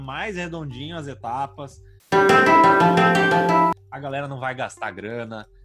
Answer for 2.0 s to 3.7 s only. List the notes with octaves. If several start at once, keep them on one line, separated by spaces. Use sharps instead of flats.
G3
C4
E4
G3
F3
C4
G4
F3
E4